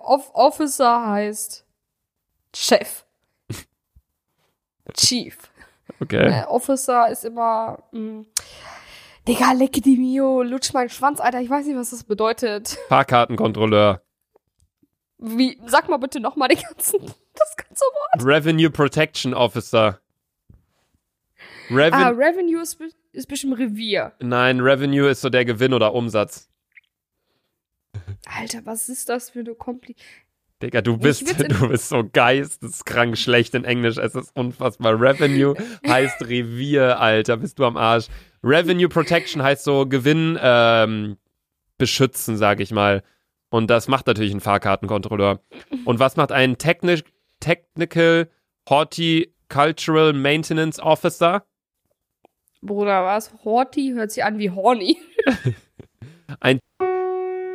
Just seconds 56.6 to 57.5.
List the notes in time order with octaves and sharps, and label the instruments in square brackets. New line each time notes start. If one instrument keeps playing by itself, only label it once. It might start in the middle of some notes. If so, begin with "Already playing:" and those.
[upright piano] F#4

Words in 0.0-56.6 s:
Off Officer heißt Chef. Chief. Okay. Äh, Officer ist immer. Mh, Digga, lecke die Mio, lutsch meinen Schwanz, Alter. Ich weiß nicht, was das bedeutet. Fahrkartenkontrolleur. Wie, sag mal bitte nochmal den ganzen, das ganze Wort. Revenue Protection Officer. Reven Ah, Revenue ist, ist bestimmt Revier. Nein, Revenue ist so der Gewinn oder Umsatz. Alter, was ist das für eine Kompli... Digga, du bist, du bist so geisteskrank schlecht in Englisch. Es ist unfassbar. Revenue heißt Revier, Alter. Bist du am Arsch. Revenue Protection heißt so Gewinn ähm, beschützen, sag ich mal. Und das macht natürlich ein Fahrkartenkontrolleur. Und was macht ein Techni Technical Horticultural Maintenance Officer? Bruder, was? Horty hört sich an wie horny. Ein